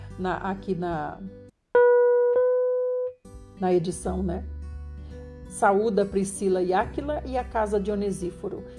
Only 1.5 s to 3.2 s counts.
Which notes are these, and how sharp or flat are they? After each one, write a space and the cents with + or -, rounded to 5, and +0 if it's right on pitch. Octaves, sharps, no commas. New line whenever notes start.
B4 -25
B4 +25